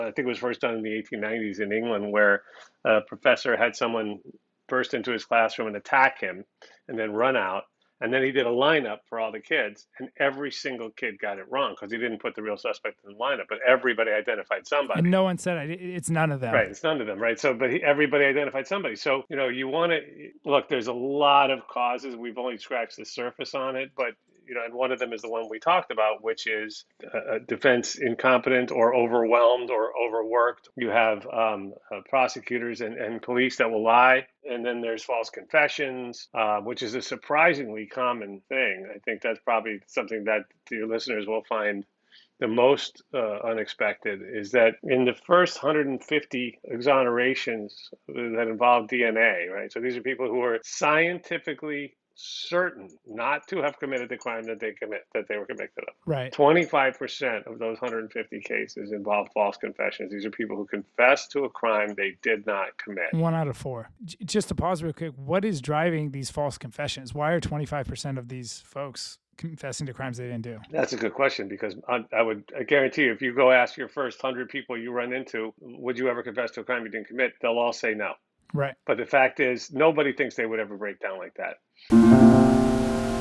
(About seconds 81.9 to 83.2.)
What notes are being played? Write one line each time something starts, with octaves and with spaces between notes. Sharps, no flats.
A#2
A#2
C3
A#2
C3